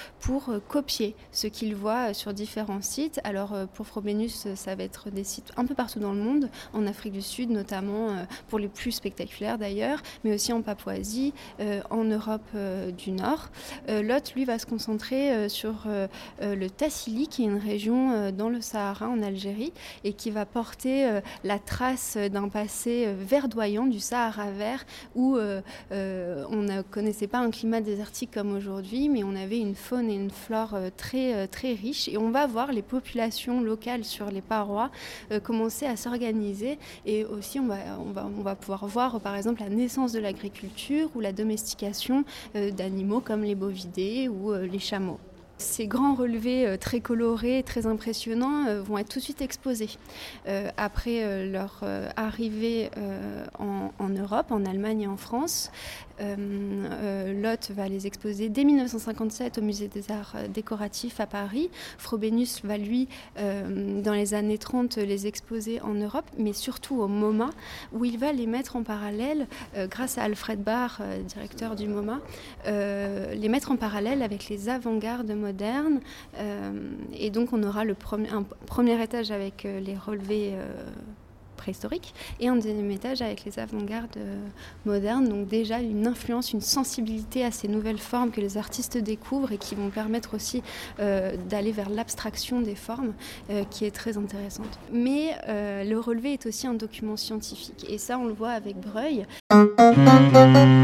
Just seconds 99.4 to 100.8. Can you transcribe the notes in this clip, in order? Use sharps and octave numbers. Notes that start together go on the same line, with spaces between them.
G#3
A#3
C#3
C4
C3 C4
C#4